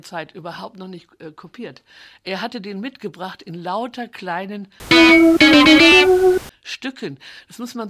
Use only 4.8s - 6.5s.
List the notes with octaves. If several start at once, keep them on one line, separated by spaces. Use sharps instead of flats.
B3 E4
C#4 D#4
C4 D4
C#4 D#4
D4 E4
F#4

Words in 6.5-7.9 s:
Stücken. Das muss man